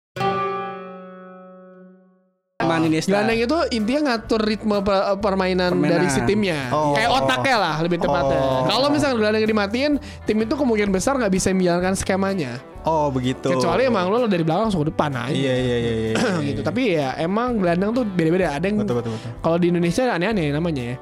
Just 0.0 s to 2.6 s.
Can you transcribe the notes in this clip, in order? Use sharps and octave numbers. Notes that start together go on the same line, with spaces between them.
F#3 G4